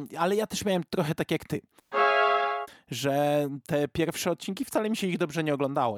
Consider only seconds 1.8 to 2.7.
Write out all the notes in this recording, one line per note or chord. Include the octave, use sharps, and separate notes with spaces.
G#4 C#5 E5 F5 G#5